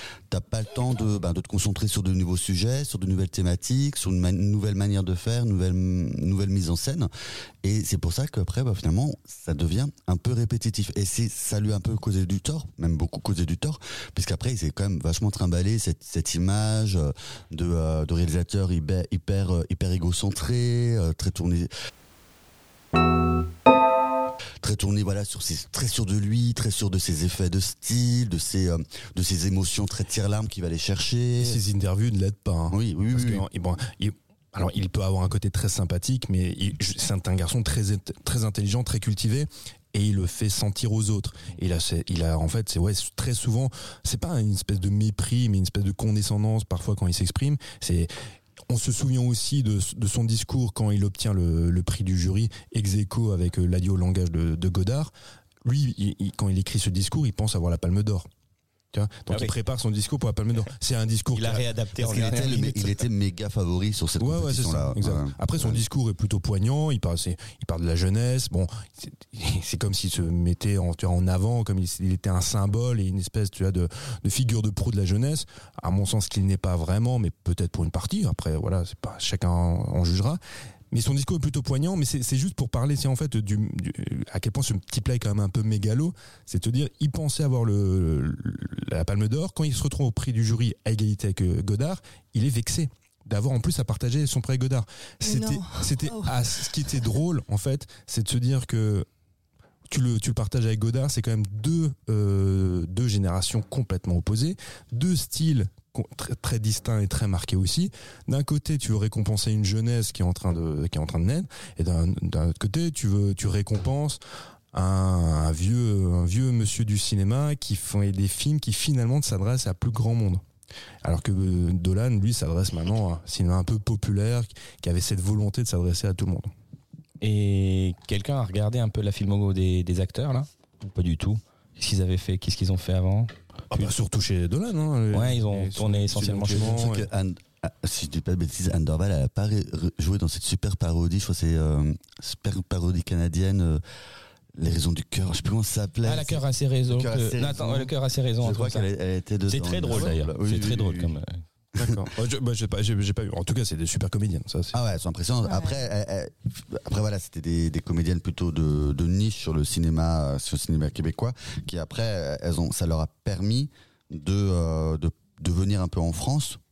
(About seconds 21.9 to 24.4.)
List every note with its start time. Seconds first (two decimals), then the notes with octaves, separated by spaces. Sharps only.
22.93 E2 F#4 E6
23.66 C4 E5 A5 D#6